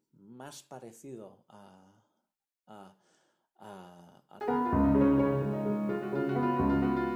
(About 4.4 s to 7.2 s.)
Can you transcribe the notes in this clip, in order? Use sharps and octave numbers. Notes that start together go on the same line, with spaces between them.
G#4
B3 A#4
F4
C#2
D#4
C#3 D#4
C#4
C#3 C#4
G#3
D#4
G#3
G#3 F4
F#4
C#3 F4
F#4
B3
F4
C#2 F#4
F4
B3 F#4
F4